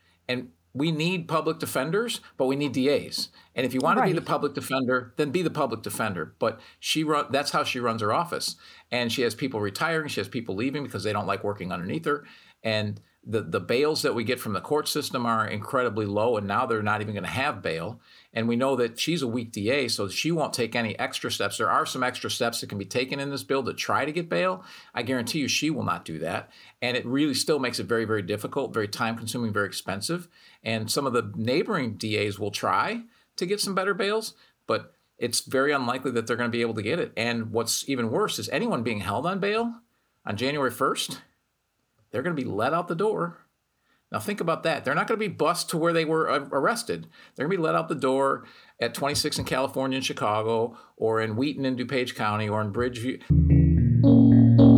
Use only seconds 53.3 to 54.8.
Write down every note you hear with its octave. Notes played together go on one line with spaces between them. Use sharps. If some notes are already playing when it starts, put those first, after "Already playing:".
Already playing: D#2 C#3 E3
C#3 E3
A#2
A#3 C#4
A#2
A#3 C#4